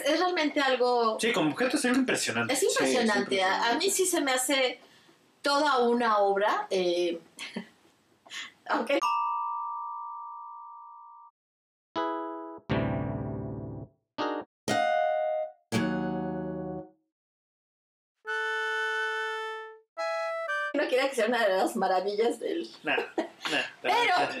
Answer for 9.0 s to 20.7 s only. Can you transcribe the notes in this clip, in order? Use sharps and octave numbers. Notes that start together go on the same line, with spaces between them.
A#5 B5 D6
E4 G#4 B4
A1 D2 C3 E3 G3
D4 D#4 F#4 G#4 A#4
D#5 F5 F#5
D#2 G#2 F#3 F#5 G#5
A4 F#6
E5 G#5
D5 G6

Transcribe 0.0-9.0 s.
es realmente algo... sí, como objeto es algo impresionante. Es impresionante. Sí, es A, a mí sí se me hace toda una obra. eh, aunque